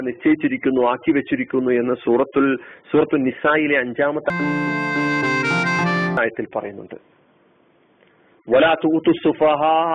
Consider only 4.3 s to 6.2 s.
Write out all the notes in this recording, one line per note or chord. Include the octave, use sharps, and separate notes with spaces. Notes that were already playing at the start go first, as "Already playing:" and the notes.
Already playing: F3 C5
D3
A3
D3
C3 C5
A#4
F3
C5
F3
D5